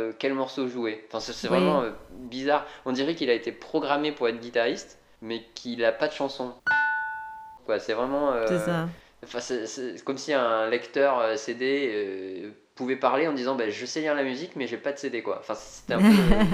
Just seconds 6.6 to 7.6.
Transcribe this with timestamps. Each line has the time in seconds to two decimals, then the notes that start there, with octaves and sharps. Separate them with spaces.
6.67 A5 F#6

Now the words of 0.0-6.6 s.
quel morceau jouer. Enfin c'est vraiment bizarre. On dirait qu'il a été programmé pour être guitariste mais qu'il a pas de chanson.